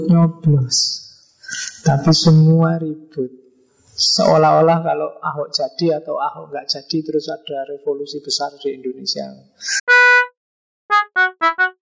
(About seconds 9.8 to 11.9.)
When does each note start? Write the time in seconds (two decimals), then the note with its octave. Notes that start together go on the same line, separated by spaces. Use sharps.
9.89 B4
10.91 G#4
11.17 F#4
11.42 E4
11.59 F#4